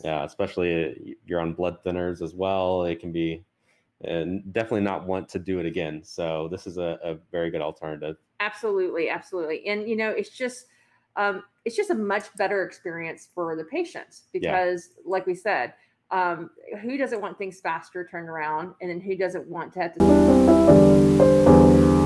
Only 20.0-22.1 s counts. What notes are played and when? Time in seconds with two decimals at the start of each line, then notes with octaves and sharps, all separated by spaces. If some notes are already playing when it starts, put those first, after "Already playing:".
Already playing: E2 E3 G3
20.09 D4
20.28 C4
20.48 E4
20.67 E2 D3 G3 D5
21.20 C5
21.46 E2 D3 G3 C5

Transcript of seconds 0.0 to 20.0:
Yeah, especially you're on blood thinners as well. It can be and definitely not want to do it again. So this is a, a very good alternative. Absolutely, absolutely. And you know, it's just um, it's just a much better experience for the patients because, like we said, um, who doesn't want things faster turned around, and then who doesn't want to have to